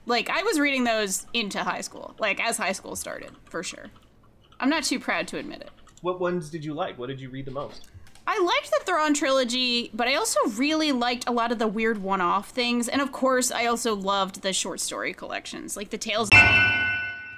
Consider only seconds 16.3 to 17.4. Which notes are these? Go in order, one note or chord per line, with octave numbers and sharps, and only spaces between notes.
F#6 C7 D7 E7